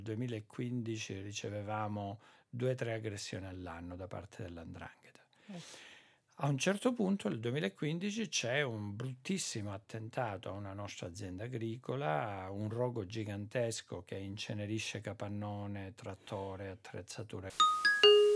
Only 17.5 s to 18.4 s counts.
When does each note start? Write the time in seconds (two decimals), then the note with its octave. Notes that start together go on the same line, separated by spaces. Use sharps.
17.60 D#6
17.85 G#6
18.03 G#4